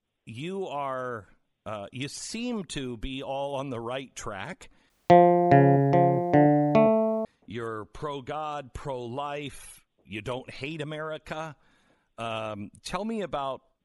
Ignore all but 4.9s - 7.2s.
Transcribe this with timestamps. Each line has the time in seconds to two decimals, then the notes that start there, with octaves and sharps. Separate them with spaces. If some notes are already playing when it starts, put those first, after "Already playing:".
5.10 F3
5.51 C#3
5.93 F3
6.34 D3
6.75 A3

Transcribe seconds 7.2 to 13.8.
You're pro God, pro life. You don't hate America. Um, tell me about